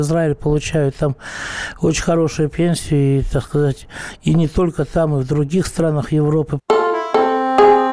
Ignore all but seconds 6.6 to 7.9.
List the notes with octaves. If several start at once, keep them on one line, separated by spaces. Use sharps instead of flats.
F4 A4
E4
C4 A4
G#4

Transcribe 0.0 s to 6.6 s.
Израиль, получают там очень хорошую пенсию, и, так сказать, и не только там, и в других странах Европы.